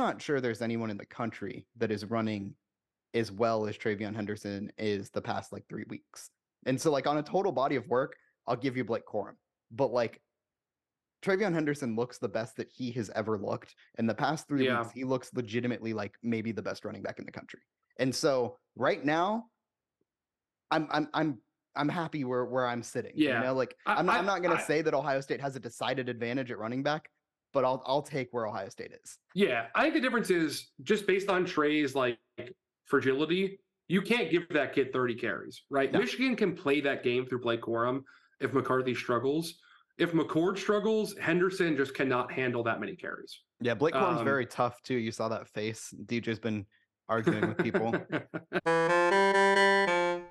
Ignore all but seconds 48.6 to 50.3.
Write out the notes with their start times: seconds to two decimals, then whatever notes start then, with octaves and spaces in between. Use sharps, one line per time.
48.66 E3
48.89 F3
49.11 G3
49.34 G3
49.56 G3
49.87 F3